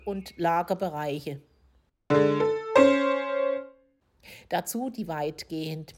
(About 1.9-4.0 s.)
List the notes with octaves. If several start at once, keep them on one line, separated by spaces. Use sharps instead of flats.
D3 G#3
A4
C#4 C5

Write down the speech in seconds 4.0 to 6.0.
Dazu die weitgehend